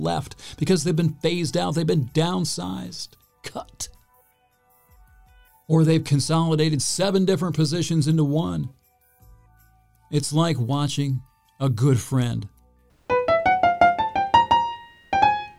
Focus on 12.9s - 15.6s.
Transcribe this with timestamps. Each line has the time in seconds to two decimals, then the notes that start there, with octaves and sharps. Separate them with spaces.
13.10 B4
13.28 E5
13.46 F#5
13.63 F5
13.81 F5
13.99 A5
14.16 G5
14.34 A#5
14.51 A#5
15.13 G5
15.22 G#5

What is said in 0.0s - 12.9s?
left because they've been phased out, they've been downsized, cut. Or they've consolidated seven different positions into one. It's like watching a good friend